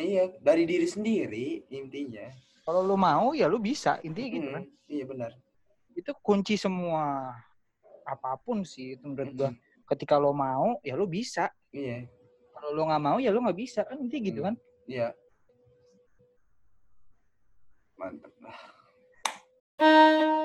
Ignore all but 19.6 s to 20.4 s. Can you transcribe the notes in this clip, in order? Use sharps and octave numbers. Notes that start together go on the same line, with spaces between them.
D#4 A#5